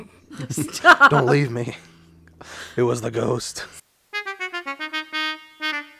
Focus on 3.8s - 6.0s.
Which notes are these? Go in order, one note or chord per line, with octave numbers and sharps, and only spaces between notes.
G#4
G4
F#4
F4
C#4
D#4
D#4
D#4
D#4
D4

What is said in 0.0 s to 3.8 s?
Stop, Don't leave me. It was the ghost.